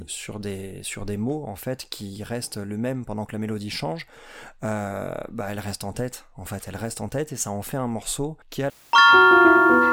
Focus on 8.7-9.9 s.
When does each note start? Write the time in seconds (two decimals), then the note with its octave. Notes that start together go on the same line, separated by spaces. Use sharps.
8.93 A#5 C#6 F6 A6
9.13 F#4
9.31 F4
9.44 E4
9.57 E4
9.69 B3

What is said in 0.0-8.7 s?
sur, des, sur des mots, en fait, qui restent le même pendant que la mélodie change, euh, bah, elle reste en tête. En fait, elle reste en tête et ça en fait un morceau qui est à